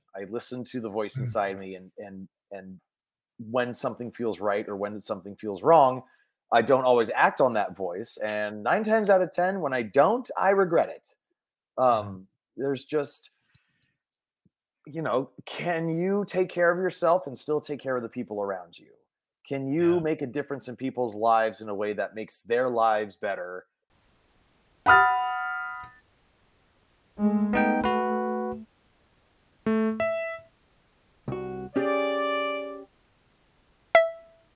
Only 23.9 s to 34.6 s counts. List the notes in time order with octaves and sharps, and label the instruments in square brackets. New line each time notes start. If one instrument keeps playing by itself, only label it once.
[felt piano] F#5 B5 D#6 F6 A6
[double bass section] G#3 A3
[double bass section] A3 [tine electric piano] B3 D#4 G5
[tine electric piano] F#4 B4
[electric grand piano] A3
E5
[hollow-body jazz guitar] C2 F#4
[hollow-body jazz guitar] C#4 G4 G#4 [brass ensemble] D5
[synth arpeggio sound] E5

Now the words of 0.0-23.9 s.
I listen to the voice hmm inside me, and and and when something feels right or when something feels wrong, I don't always act on that voice. And nine times out of ten, when I don't, I regret it. Um, there's just you know, can you take care of yourself and still take care of the people around you? Can you Yeah. make a difference in people's lives in a way that makes their lives better